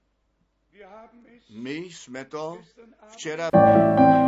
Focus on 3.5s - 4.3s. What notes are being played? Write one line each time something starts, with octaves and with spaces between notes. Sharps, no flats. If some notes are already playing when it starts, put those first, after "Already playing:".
A1 D5 G5
A1 E5
C4 D5 G5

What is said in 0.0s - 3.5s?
My jsme to včera